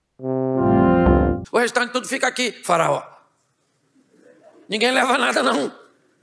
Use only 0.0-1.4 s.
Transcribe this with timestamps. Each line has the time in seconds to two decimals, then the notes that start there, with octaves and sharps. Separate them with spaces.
0.22 C3
0.57 A1 F2 G3 C4 F4
1.06 G1 C#2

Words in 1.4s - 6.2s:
O restante tudo fica aqui, faraó. Ninguém leva nada, não.